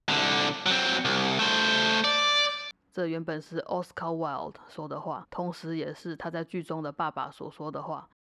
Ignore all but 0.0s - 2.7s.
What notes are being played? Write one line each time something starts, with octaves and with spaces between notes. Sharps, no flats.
C2 D3
F#3 C4
C2
A3 C5
D5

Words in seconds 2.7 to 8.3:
这原本是 Oscar Wilde 说的话，同时也是他在剧中的爸爸所说的话。